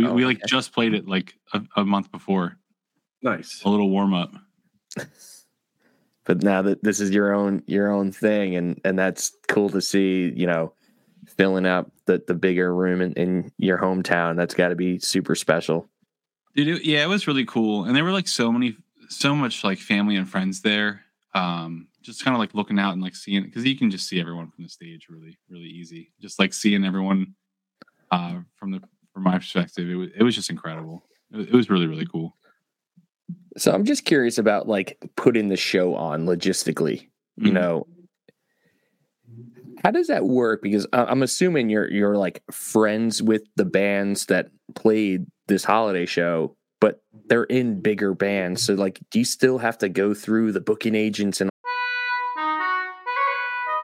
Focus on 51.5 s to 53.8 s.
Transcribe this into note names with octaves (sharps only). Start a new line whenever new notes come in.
B4
D#4
F#4
B4
C#5
B4
D#5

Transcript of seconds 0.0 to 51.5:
we, Oh, we like okay. just played it like a, a month before, Nice. a little warm up. But now that this is your own your own thing and and that's cool to see, you know, filling up the the bigger room in, in your hometown. That's got to be super special. Dude, it, yeah, it was really cool, and there were like so many, so much like family and friends there. Um, just kind of like looking out and like seeing because you can just see everyone from the stage really, really easy. Just like seeing everyone uh, from the from my perspective, it was it was just incredible. It was, it was really, really cool. So I'm just curious about like putting the show on logistically. You Mhm. know, how does that work? Because I'm assuming you're you're like friends with the bands that played this holiday show, but they're in bigger bands. So like, do you still have to go through the booking agents and